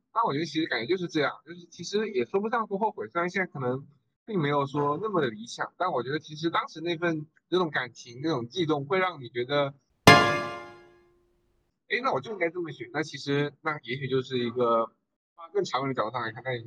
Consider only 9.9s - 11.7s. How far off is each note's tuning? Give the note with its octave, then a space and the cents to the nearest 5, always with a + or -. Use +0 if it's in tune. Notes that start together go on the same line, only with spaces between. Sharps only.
F4 +10 D5 +0 G#5 +0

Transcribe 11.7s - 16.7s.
哎，那我就应该这么选。那其实那也许就是一个啊更长远的角度上来看，那